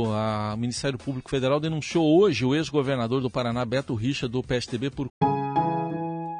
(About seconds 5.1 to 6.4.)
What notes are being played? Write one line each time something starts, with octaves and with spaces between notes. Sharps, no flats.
C#3 G#5
E3 G#5
E3